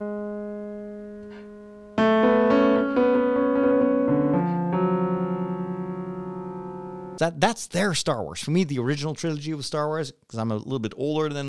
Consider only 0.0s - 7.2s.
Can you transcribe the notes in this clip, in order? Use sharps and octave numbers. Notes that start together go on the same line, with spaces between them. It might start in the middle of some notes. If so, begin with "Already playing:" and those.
Already playing: G#3
A3
B3
C#4
C#4
B3
B3
C#4
C#4
B3
C#4
B3
D3
F3
F#3